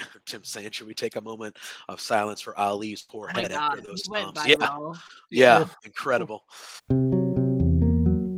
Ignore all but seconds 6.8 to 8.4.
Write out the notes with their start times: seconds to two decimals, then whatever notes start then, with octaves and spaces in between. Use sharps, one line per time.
6.90 C3
7.12 F#3
7.36 C3
7.60 E2
7.82 A#3
8.06 F#3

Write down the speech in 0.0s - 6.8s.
Tim saying, should we take a moment of silence for Ali's poor Oh head god. after those he bombs? Yeah, yeah, Yeah. incredible.